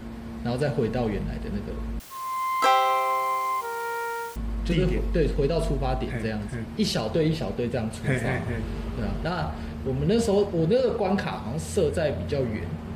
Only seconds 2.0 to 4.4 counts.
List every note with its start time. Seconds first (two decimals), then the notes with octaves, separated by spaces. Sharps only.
2.13 C6
2.62 G4 C5 E5
3.62 A#4